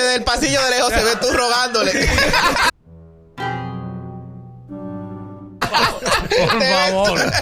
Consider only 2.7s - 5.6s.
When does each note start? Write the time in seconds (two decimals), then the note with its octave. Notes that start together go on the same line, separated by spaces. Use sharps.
2.84 E2
3.38 F2 B2 F#3 G4 G#4
4.69 G#1 F#3 G3 D4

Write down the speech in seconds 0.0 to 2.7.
desde el pasillo de lejos se ve tú rogándole.